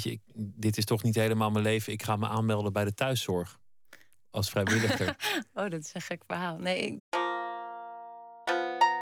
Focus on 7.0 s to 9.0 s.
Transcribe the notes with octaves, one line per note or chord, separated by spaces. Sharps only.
F3 A#3
F3 B3
A#5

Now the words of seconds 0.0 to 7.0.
je, ik, dit is toch niet helemaal mijn leven. Ik ga me aanmelden bij de thuiszorg als vrijwilliger. Oh, dat is een gek verhaal. Nee, ik